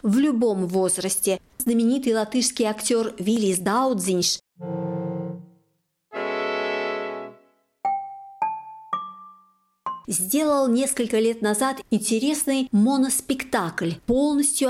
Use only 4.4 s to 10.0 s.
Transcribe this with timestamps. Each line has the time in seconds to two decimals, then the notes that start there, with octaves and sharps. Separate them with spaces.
4.58 A2 D3 D#3 F3
6.14 B2 G#3 C#4 A4 E5
7.85 G5
8.42 A5
8.93 D6
9.86 C6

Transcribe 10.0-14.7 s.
сделал несколько лет назад интересный моноспектакль, полностью